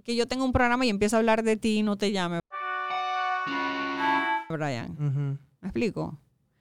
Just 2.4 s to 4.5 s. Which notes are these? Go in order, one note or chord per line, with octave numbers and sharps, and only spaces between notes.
F#4 D5
F#5
C#4 F4
E4 A5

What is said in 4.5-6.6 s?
Brian. ¿Me explico?